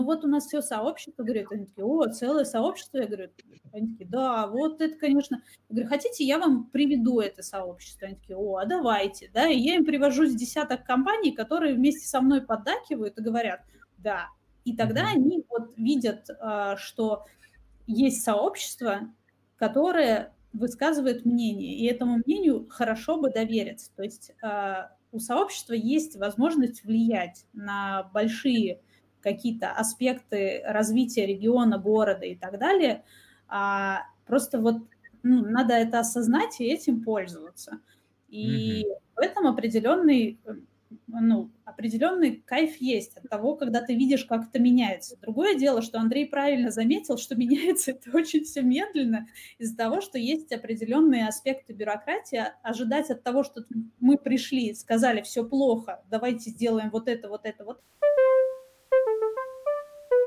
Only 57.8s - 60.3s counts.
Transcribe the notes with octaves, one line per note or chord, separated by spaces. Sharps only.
D5
C5
C5
A4
A4
C5
D5
B4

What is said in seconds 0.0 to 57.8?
вот у нас все сообщество, говорят, они такие, о, целое сообщество. Я говорю, они такие, да, вот это, конечно. Я говорю, хотите, я вам приведу это сообщество? Они такие, о, а давайте, да, и я им привожу с десяток компаний, которые вместе со мной поддакивают и говорят, да. И тогда они вот видят, а, что есть сообщество, которое высказывает мнение, и этому мнению хорошо бы довериться. То есть а, у сообщества есть возможность влиять на большие какие-то аспекты развития региона, города и так далее. А просто вот ну, надо это осознать и этим пользоваться. И mm-hmm. в этом определенный ну, определенный кайф есть от того, когда ты видишь, как это меняется. Другое дело, что Андрей правильно заметил, что меняется это очень все медленно из-за того, что есть определенные аспекты бюрократии. Ожидать от того, что мы пришли, сказали, все плохо, давайте сделаем вот это, вот это, вот